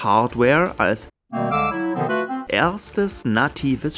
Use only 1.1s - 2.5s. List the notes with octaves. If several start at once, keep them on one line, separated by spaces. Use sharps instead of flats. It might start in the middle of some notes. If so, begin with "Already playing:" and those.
B2 D#3 G3 A3 A#3 C4
C2 D3 G#3 F5 D6 E6
F#3 E4
B2 D3 D#3 F3 B3 C4
A3 F4 F#4 B4
C4